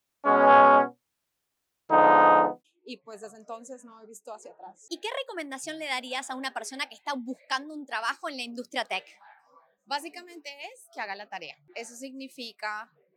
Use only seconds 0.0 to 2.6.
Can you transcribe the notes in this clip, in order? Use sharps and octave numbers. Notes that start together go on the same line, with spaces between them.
B2 G#3 B3 C#4
D3 F3 G#3 B3 D#4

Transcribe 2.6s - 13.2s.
y pues desde entonces no he visto hacia atrás. ¿Y qué recomendación le darías a una persona que está buscando un trabajo en la industria tech? Básicamente es que haga la tarea. Eso significa